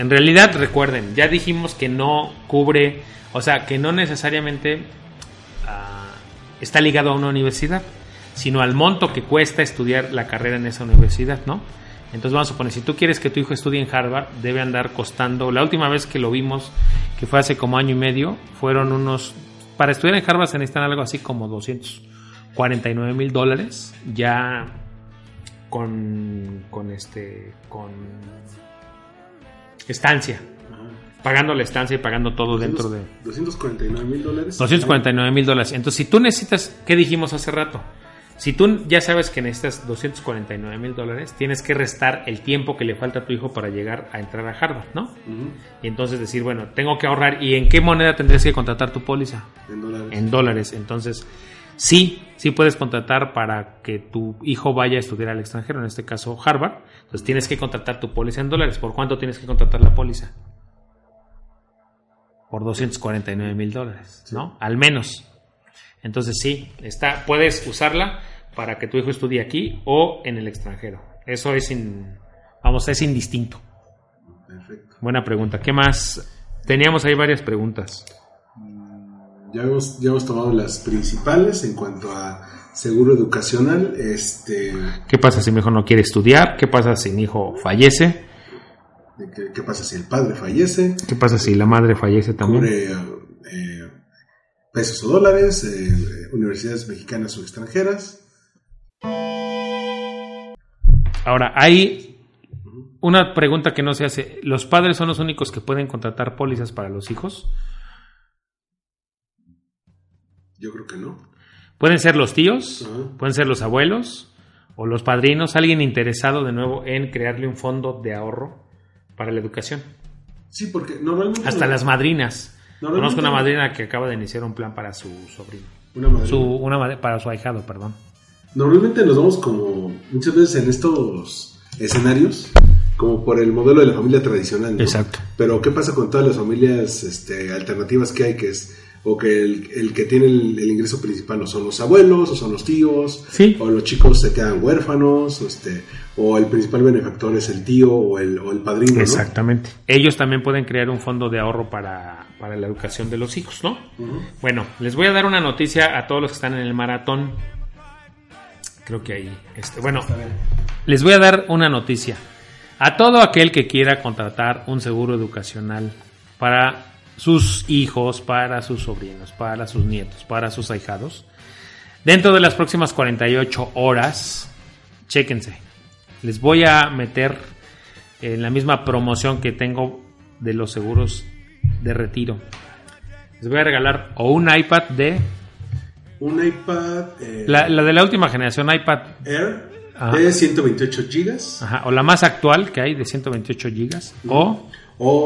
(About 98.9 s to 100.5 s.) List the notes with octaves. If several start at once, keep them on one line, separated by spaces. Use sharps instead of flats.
A3 B4 G5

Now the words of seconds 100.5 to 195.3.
Ahora, hay una pregunta que no se hace. ¿Los padres son los únicos que pueden contratar pólizas para los hijos? Yo creo que no. Pueden ser los tíos, pueden ser los abuelos o los padrinos, alguien interesado de nuevo en crearle un fondo de ahorro para la educación. Sí, porque normalmente... Hasta las madrinas. Conozco una madrina que acaba de iniciar un plan para su sobrino. Una madre. Su, una madre- para su ahijado, perdón. Normalmente nos vamos como muchas veces en estos escenarios como por el modelo de la familia tradicional. ¿no? Exacto. Pero ¿qué pasa con todas las familias este, alternativas que hay? Que es o que el, el que tiene el, el ingreso principal o son los abuelos o son los tíos Sí. o los chicos se quedan huérfanos o, este, o el principal benefactor es el tío o el, o el padrino. ¿no? Exactamente. Ellos también pueden crear un fondo de ahorro para, para la educación de los hijos, ¿no? Bueno, les voy a dar una noticia a todos los que están en el maratón. Creo que ahí. Este, bueno, les voy a dar una noticia. A todo aquel que quiera contratar un seguro educacional para sus hijos, para sus sobrinos, para sus nietos, para sus ahijados, dentro de las próximas 48 horas, chéquense. Les voy a meter en la misma promoción que tengo de los seguros de retiro. Les voy a regalar o un iPad de... Un iPad... eh, La, la de la última generación, iPad Air Ajá. de 128 gigas ajá, o la más actual que hay de 128 gigas o o